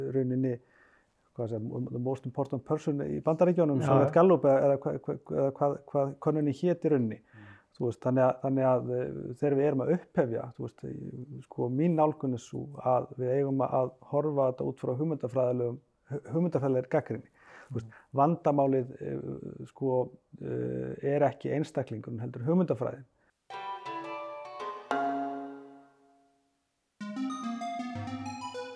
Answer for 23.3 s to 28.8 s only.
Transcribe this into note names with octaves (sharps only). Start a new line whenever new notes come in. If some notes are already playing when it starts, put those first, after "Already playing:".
G3 F#4 B4 G5
D3 E4
D5 A5
F#4
G#3 B3 D#4 C5
C#3
G#3
C4
D#6
A#3
F5
B3
G#2
C4
G#5
B5
B4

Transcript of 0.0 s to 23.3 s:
rauninni hvað segja, the most important person í bandaríkjónum sem veit Gallup eða hvað hva, hva, hva, konunni hétt í rauninni. Mm. Veist, þannig, að, þannig að þegar við erum að upphefja, veist, sko, mín nálgun er svo að við eigum að horfa þetta út frá hugmyndafræðilegum hugmyndafræðilegir gaggrinni Veist, vandamálið eh, sko, eh, er ekki einstaklingun heldur hugmyndafræðin.